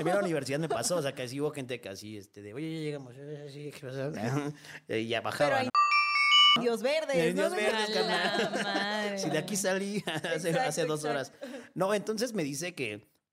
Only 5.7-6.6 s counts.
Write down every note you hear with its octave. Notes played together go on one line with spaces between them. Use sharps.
D6
D7
C#7
F#7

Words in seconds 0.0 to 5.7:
A mí en la universidad me pasó, o sea, que sí hubo gente que así, este, de, oye, ya llegamos, sí, ¿qué pasó? Y ya bajaba, Pero a ¿no?